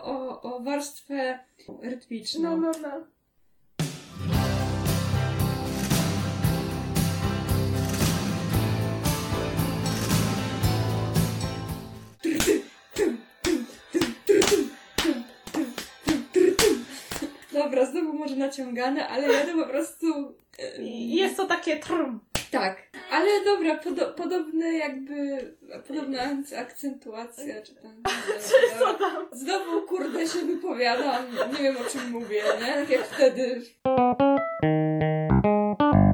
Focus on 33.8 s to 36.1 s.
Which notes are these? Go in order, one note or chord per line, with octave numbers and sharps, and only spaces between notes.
C4
B3
C#4
E5
D#3
D#3
C2
G#3
D4
G1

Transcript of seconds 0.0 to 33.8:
o, o warstwę rytmiczną. No, no, no. Dobra, znowu może naciągane, ale ja to po prostu... e, Jest to takie trum. Tak, ale dobra, podo- podobne jakby, podobna ak- akcentuacja, czy tam... Co tam? Znowu, kurde, się wypowiadam, nie wiem o czym mówię, nie? Tak jak wtedy,